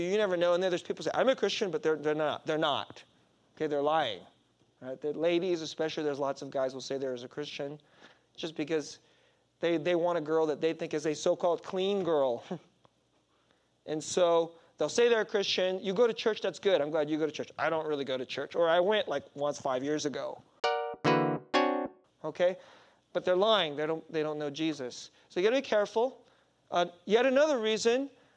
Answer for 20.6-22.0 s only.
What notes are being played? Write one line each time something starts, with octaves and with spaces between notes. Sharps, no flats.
A#4 D5 F#5
D3 E3 A#3 F#4 B4
C4 D4 F#4 C#5 G#5